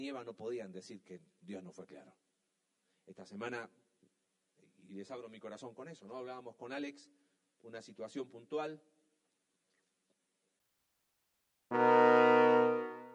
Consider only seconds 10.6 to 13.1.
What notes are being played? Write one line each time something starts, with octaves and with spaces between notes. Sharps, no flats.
B2 D#4 A#4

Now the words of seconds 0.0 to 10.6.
y Eva no podían decir que Dios no fue claro. Esta semana, y les abro mi corazón con eso, ¿no? Hablábamos con Alex, una situación puntual,